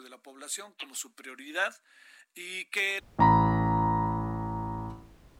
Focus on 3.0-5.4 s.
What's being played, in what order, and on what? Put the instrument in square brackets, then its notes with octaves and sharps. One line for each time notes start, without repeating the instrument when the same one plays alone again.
[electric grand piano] A1 A#5 B5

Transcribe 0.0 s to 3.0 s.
de la población como su prioridad y que